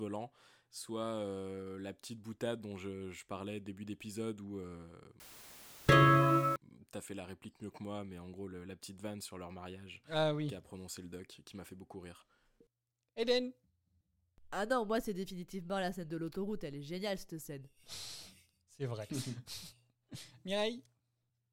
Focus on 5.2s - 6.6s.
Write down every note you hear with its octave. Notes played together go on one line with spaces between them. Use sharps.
C#3 E4 C#5 D#5 E6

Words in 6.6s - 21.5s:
t'as fait la réplique mieux que moi, mais en gros le- la petite vanne sur leur mariage Ah oui. qui a prononcé le doc, qui m'a fait beaucoup rire. Eden? Ah non, moi c'est définitivement la scène de l'autoroute, elle est géniale cette scène. C'est vrai. Mireille